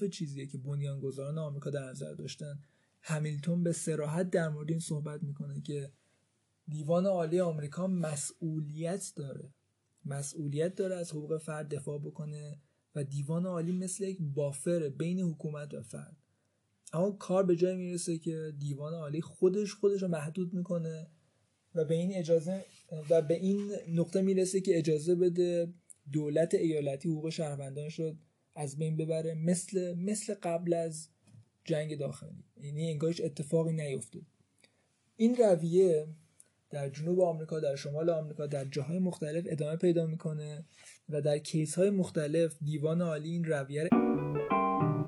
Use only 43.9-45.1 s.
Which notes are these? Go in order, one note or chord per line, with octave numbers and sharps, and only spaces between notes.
A#3 C#4 D4 F#4 A#4 B4
D2 B4
A4 C#5
G3 C#4 A#4 E5 G5 C6
B2 D3 D#3 G3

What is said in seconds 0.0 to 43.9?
چیزیه که بنیانگذاران آمریکا در نظر داشتن. همیلتون به سراحت در مورد این صحبت می‌کنه که دیوان عالی آمریکا مسئولیت داره. مسئولیت داره از حقوق فرد دفاع بکنه و دیوان عالی مثل یک بافر بین حکومت و فرد. اما کار به جای می‌رسه که دیوان عالی خودش خودش رو محدود می‌کنه و به این اجازه و به این نقطه می‌رسه که اجازه بده دولت ایالتی حقوق شهروندانش رو از بین ببره. مثل مثل قبل از جنگ داخلی. یعنی انگارش اتفاقی نیفتاد این رویه در جنوب آمریکا در شمال آمریکا در جاهای مختلف ادامه پیدا می‌کنه و در کیس های مختلف دیوان عالی این رویه رو